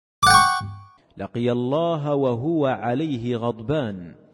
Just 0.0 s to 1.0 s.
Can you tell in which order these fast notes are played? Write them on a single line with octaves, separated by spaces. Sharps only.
D6 F#5 G5 C#6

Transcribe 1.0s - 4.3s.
لقي الله وهو عليه غضبان